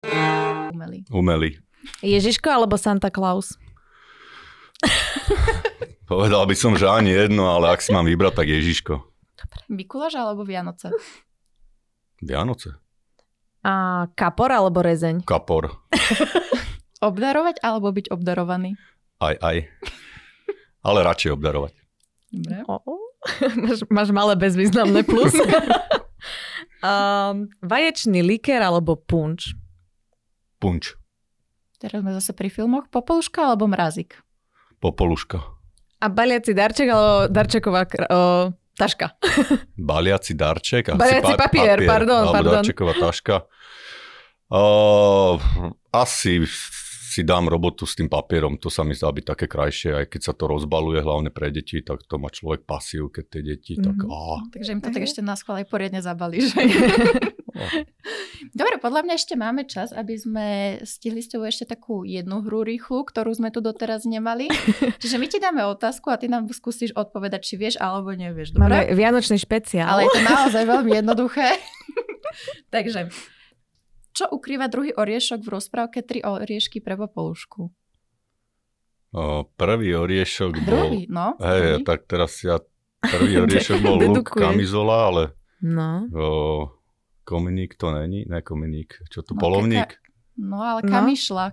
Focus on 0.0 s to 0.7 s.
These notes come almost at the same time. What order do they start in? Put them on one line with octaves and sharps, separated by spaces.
A3 G#3 D#3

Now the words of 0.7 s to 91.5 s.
umelý? Umelý. Ježiško alebo Santa Claus? Povedal by som, že ani jedno, ale ak si mám vybrať, tak Ježiško. Dobre. Mikuláš alebo Vianoce? Vianoce. A kapor alebo rezeň? Kapor. Obdarovať alebo byť obdarovaný? Aj, aj. Ale radšej obdarovať. Dobre. Oh, máš, máš malé bezvýznamné plus. um, vaječný liker alebo punč? Punč. Teraz sme zase pri filmoch. Popoluška alebo mrazik? Popoluška. A baliaci darček alebo darčeková o, taška? Baliaci darček? Baliaci pa- papier, pardon, alebo pardon. darčeková taška. O, asi si dám robotu s tým papierom, to sa mi zdá byť také krajšie, aj keď sa to rozbaluje hlavne pre deti, tak to má človek pasív, keď tie deti, mm-hmm. tak á. Takže im to tak ešte na schvál aj poriadne zabalí, že? Dobre, podľa mňa ešte máme čas, aby sme stihli s tebou ešte takú jednu hru rýchlu, ktorú sme tu doteraz nemali. Čiže my ti dáme otázku a ty nám skúsiš odpovedať, či vieš alebo nevieš. Dobre? Máme vianočný špeciál. Ale je to naozaj veľmi jednoduché. Takže, čo ukrýva druhý oriešok v rozprávke Tri oriešky pre popolušku? O, prvý oriešok bol... Druhý, no. Hej, druhý. tak teraz ja... Prvý oriešok bol luk kamizola, ale... No. O, kominík to není, ne kominík, čo to, no, polovník? Ka- no ale kam no. išla?